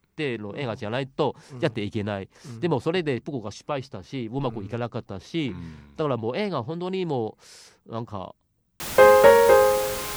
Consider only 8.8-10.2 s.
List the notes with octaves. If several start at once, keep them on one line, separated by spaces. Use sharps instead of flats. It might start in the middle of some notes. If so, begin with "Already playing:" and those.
G#4 C5
A#4 C#5
G#4 C5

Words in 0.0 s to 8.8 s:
ての映画じゃないとやっていけない、うん。でもそれで僕が失敗したし、うまくいかなかったし、だからもう映画、本当にもう、なんか、